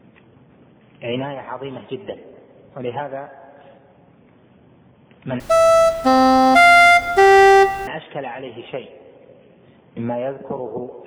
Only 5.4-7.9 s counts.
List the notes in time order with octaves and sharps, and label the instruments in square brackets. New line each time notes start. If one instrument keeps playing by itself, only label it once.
[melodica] E5
C4
F5
G4